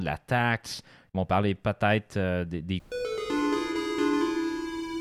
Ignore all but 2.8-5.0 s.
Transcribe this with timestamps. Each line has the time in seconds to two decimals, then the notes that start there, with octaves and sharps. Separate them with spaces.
2.92 B4
3.05 A4
3.18 G#4
3.30 D4 F4
3.52 E4 G#4
3.75 E4 G#4
3.98 D4 F4
4.13 F4
4.21 E4